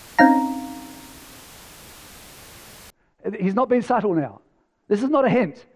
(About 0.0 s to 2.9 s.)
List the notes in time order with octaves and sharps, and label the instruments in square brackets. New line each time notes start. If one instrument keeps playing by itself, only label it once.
[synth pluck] C4 C#4 D#4 F5 A#5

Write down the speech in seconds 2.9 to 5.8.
He's not being subtle now. This is not a hint.